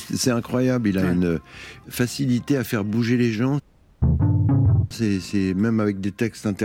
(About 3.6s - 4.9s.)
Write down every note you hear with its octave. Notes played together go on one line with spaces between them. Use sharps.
D#2 C3 E3 A3
G2 A#2 D#3 D4
A2 C#3 C#4
F#2 A2 C3 D#3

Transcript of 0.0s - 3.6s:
C'est incroyable. Il a Ouais. une facilité à faire bouger les gens.